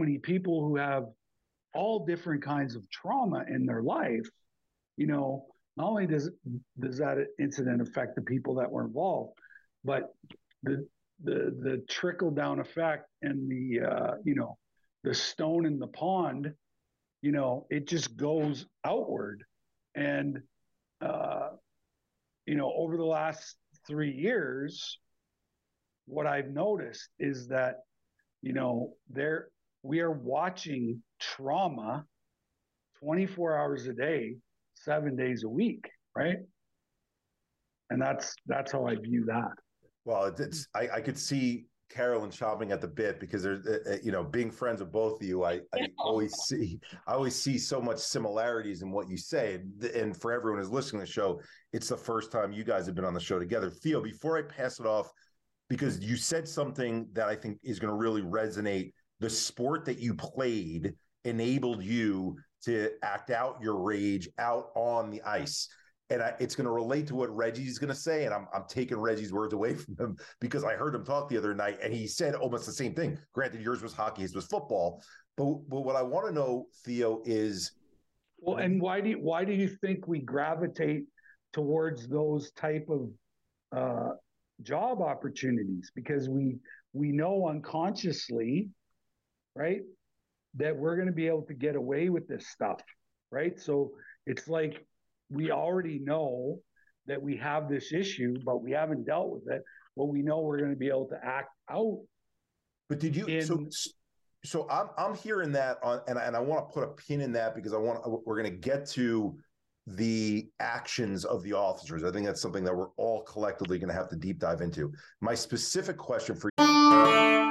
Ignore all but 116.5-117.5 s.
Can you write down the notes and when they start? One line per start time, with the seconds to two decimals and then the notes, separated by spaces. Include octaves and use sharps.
116.58 D4
116.91 A2
117.05 A3